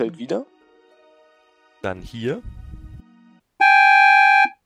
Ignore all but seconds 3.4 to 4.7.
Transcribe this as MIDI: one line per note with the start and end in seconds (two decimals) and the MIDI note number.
3.61 4.44 79
3.61 4.44 80